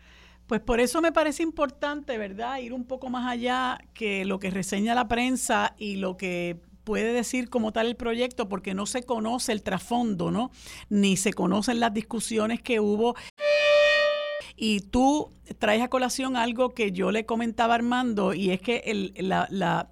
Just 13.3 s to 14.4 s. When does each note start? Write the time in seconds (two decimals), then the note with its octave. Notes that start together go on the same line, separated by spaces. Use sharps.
13.40 D5 D#5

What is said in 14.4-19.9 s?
y tú traes a colación algo que yo le comentaba Armando y es que el, la, la,